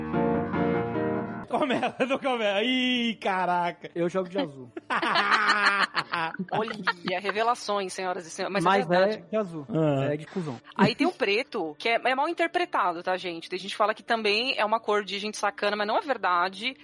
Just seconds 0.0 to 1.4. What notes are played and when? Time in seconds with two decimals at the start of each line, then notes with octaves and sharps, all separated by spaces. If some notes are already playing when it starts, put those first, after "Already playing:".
Already playing: D#2
0.13 D3 F3 A#3 C#4
0.34 G1
0.53 F2 D3 F#3 A#3
0.74 A#2
0.94 G3 A#3 D#4
1.14 F1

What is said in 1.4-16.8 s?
começa, não começa. Ih, caraca. Eu jogo de azul. Olha, revelações, senhoras e senhores. Mas, Mas, é verdade. é de azul. Ah. É de cuzão. Aí tem o preto, que é, é mal interpretado, tá, gente? Tem gente que fala que também é uma cor de gente sacana, mas não é verdade.